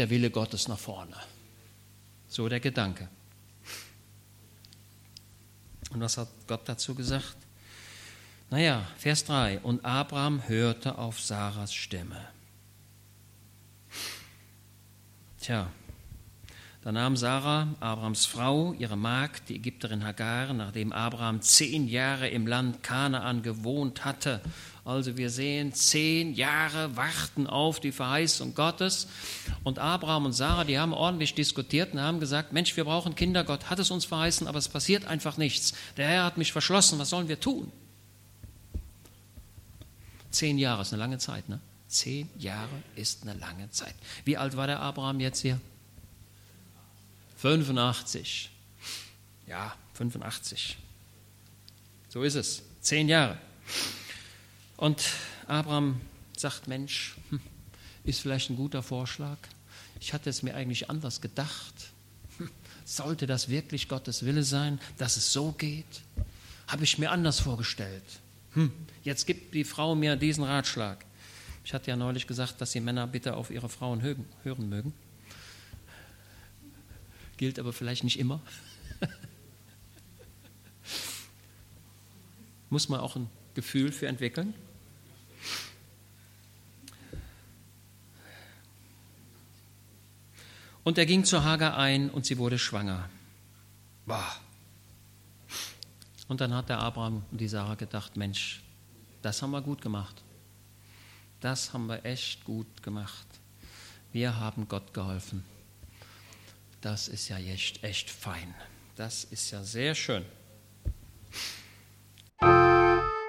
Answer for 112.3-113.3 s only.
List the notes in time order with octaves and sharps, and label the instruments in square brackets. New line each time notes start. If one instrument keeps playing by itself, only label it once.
[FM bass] F1 [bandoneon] F4 G5 [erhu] A4 [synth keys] D#6 E6